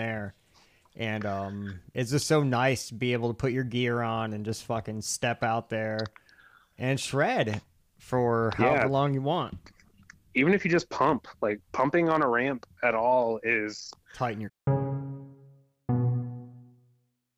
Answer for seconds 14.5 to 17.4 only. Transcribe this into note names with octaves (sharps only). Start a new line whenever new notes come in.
C#3
B2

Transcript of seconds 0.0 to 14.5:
there. And um, it's just so nice to be able to put your gear on and just fucking step out there and shred for however Yeah. long you want. Even if you just pump, like pumping on a ramp at all is Tighten your